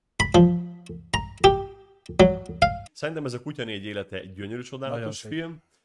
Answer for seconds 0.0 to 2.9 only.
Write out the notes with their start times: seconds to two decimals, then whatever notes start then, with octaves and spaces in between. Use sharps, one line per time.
0.20 B5
0.35 F3
1.14 A#5
1.44 G4
2.20 F#3
2.62 F5